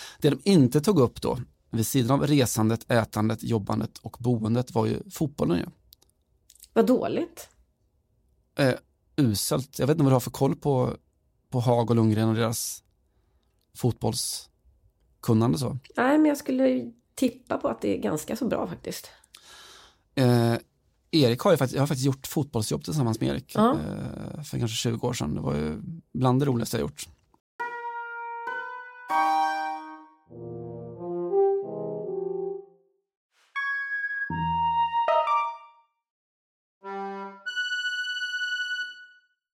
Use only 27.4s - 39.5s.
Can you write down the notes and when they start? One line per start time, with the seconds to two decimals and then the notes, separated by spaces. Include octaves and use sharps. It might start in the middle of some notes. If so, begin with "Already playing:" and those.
27.60 A#4
28.47 B4
29.10 D#4 G5 C#6
30.28 E2 A#2
30.96 F3
31.30 G4
31.63 C3 E3 G#3
32.02 F3 F#4 G4
33.56 C#6 G#6
34.30 E2 A#5
35.08 D#5 E5
35.27 D6
36.84 G3
37.46 F#6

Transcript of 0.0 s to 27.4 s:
Det de inte tog upp då, vid sidan av resandet, ätandet, jobbandet och boendet var ju fotbollen ju. Vad dåligt. Eh, uselt. Jag vet inte vad du har för koll på, på Hag och Lundgren och deras fotbollskunnande så. Nej, men jag skulle tippa på att det är ganska så bra faktiskt. Eh, Erik har ju faktiskt, jag har faktiskt gjort fotbollsjobb tillsammans med Erik ja. eh, för kanske 20 år sedan. Det var ju bland det roligaste jag gjort.